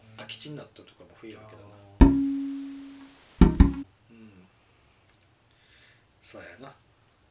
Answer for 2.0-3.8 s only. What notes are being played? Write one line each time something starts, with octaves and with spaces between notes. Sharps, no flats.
C#4
D#4
C#4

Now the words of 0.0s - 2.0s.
う空き地になったところも増えるけどな。